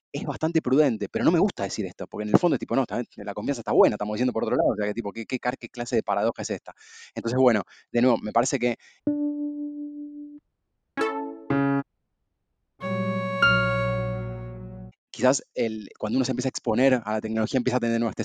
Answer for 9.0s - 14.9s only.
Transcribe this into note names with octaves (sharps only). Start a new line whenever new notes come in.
D4
C#4 E4 A4
C#3
A#2 F#3 G3 C#5
A#1 F#3 F6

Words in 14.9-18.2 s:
quizás el, cuando uno se empieza a exponer a la tecnología empieza a tener este